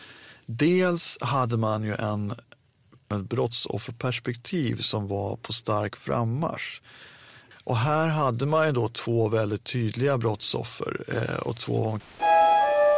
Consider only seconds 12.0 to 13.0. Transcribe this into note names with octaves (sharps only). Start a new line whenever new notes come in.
E5 G#5
D5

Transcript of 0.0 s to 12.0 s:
Dels hade man ju en ett brottsofferperspektiv som var på stark frammarsch. Och här hade man ju då två väldigt tydliga brottsoffer eh, och två vad man